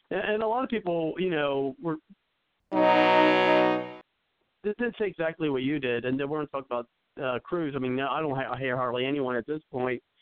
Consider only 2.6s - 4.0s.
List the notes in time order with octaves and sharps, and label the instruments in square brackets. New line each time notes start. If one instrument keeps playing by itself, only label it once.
[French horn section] B2 F#3 D#4
D#4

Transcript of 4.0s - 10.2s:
didn't say exactly what you did, and they weren't talking about uh, Cruz. I mean, I don't ha- hear hardly anyone at this point